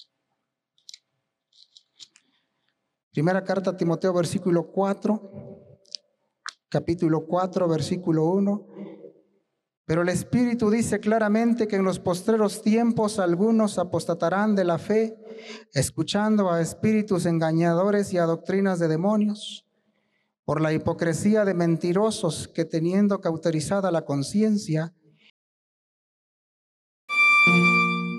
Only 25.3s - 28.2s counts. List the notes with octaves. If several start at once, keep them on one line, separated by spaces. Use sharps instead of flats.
D6
F3 A#3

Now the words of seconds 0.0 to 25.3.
Primera carta a Timoteo, versículo 4, capítulo 4, versículo 1. Pero el Espíritu dice claramente que en los postreros tiempos algunos apostatarán de la fe, escuchando a espíritus engañadores y a doctrinas de demonios, por la hipocresía de mentirosos que teniendo cauterizada la conciencia,